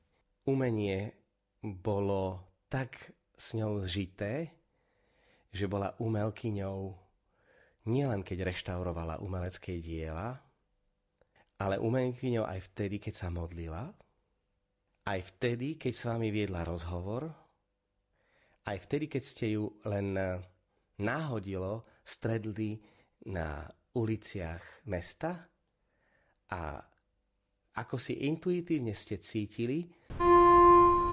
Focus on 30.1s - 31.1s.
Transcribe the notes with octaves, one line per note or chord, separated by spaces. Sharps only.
F4